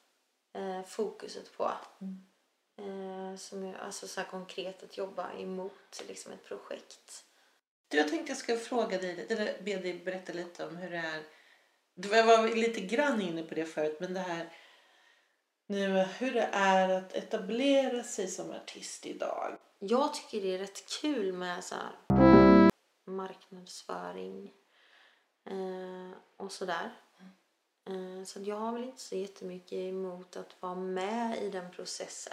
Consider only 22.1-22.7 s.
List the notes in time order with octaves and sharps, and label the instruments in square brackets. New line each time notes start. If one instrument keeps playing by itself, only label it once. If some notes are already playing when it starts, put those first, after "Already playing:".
Already playing: [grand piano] C2
[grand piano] C4 [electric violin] E4
[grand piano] G3
A#2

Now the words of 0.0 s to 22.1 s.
eh, fokuset på. Eh, som är, alltså så här konkret att jobba emot liksom ett projekt. Du, jag tänkte jag ska fråga dig, eller be dig berätta lite om hur det är. Du var lite grann inne på det förut, men det här nu hur det är att etablera sig som artist idag. Jag tycker det är rätt kul med så